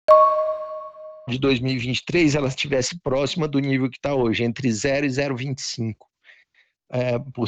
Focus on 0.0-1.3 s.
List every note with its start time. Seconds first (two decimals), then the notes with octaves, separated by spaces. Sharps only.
0.08 D#5 C#6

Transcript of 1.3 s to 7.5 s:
de 2023, ela estivesse próxima do nível que está hoje, entre 0 e 0,25% é, por